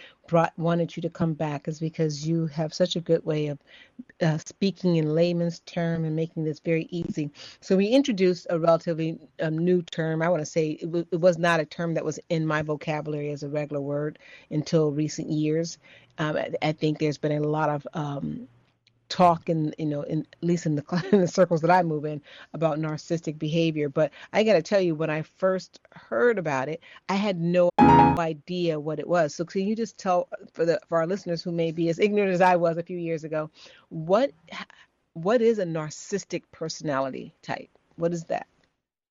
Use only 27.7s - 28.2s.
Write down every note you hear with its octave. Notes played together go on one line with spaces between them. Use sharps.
E2 C#3 E3 G#5
A#5
G#5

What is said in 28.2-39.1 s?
idea what it was. So can you just tell uh, for the for our listeners who may be as ignorant as I was a few years ago what what is a narcissistic personality type? What is that?